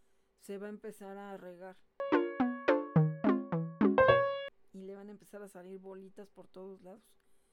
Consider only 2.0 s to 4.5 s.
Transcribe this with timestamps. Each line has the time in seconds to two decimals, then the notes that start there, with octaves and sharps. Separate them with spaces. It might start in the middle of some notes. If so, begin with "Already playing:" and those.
Already playing: C#5
2.12 D4 F4 A#4
2.40 B3
2.68 D4 F4 A4 C5
2.96 D#3
3.24 G#3 C4 F4
3.52 E3
3.81 G#3 C#4 F#4
3.98 C5
4.08 B2 C#5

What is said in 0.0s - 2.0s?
se va a empezar a regar